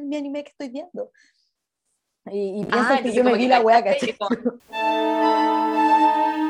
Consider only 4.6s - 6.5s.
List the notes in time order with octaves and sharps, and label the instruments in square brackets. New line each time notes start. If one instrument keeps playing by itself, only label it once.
[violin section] A3 D#4 A4 A5
B5
D#4 A5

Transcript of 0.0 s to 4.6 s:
mi anime que estoy viendo. Y, y piensan Ah, que yo me vi la y ¿cachai?